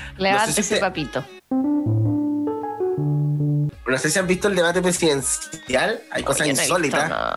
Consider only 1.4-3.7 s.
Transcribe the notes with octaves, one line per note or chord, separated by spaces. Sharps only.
C4
D4
A2
D4
A4
G#5
F#4
D3
D3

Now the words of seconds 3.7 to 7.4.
No sé si han visto el debate presidencial, hay cosas no insólitas,